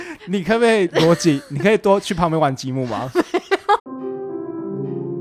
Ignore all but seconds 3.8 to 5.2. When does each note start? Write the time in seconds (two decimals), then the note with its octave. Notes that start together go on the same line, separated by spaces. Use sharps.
3.86 C4
4.01 G4
4.15 G4
4.29 E4
4.44 E4
4.58 G3
4.72 C#3
4.86 F3
5.01 F3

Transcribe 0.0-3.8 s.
你可不可以逻辑？你可以多去旁边玩积木吗？